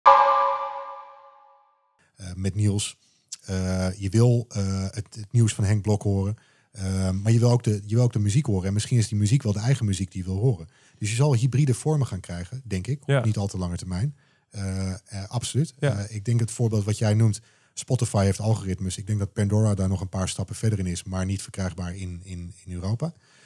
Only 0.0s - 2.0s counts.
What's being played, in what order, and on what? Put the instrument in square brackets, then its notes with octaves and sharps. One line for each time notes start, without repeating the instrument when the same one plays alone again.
[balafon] C#5 G#5 A5 B5 C6 D6